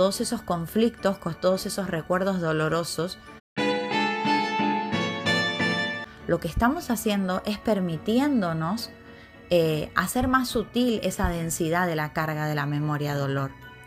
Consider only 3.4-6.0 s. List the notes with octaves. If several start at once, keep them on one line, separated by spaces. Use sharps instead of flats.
G#3 D4 F4 G#4 B4
G#3 D4 F4 G#4 A4
G#3 D4 F4 G#4 A4
G#3 D4 F4 G#4
A2 F3 B3 F4 A4 C#5
A2 F3 B3 F4 A4 D5
A2 F3 B3 F4 A4 D5